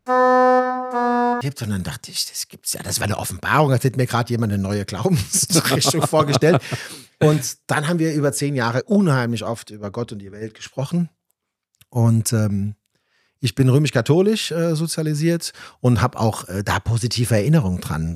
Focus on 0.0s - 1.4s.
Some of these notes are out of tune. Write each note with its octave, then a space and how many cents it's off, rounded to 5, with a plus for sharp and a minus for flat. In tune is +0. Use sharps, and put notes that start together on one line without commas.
B3 +45
B3 -35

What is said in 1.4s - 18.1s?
lebt. Und dann dachte ich, das gibt's ja, das war eine Offenbarung. Als hätte mir gerade jemand eine neue Glaubensrichtung vorgestellt. Und dann haben wir über zehn Jahre unheimlich oft über Gott und die Welt gesprochen. Und ähm, ich bin römisch-katholisch äh, sozialisiert und habe auch äh, da positive Erinnerungen dran.